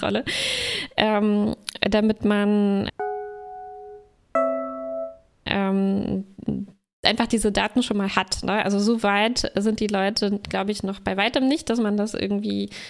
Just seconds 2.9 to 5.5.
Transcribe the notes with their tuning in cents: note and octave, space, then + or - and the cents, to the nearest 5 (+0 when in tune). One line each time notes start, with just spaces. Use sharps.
G#4 +0 F#5 +0
C4 +0 C#5 +15 E5 +0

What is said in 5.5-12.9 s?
ähm, einfach diese Daten schon mal hat. Ne? Also so weit sind die Leute, glaube ich, noch bei weitem nicht, dass man das irgendwie